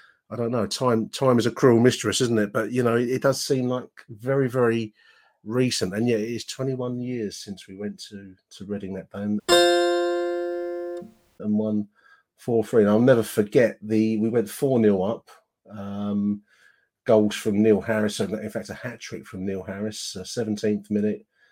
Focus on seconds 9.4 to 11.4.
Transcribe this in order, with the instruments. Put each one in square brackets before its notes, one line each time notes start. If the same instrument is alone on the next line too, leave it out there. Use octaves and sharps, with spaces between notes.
[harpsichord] F4 C5